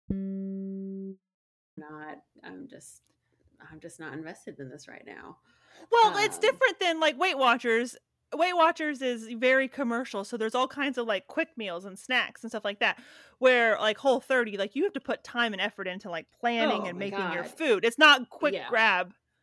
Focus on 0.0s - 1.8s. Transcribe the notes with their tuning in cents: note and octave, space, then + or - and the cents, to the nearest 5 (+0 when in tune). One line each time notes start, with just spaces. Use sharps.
G3 -25